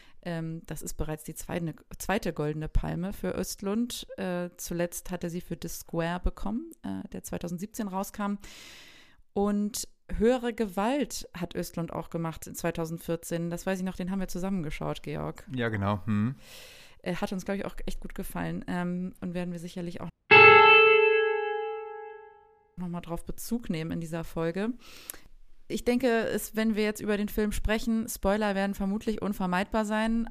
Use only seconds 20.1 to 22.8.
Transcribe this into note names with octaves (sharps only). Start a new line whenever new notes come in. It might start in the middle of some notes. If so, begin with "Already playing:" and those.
G#4 A4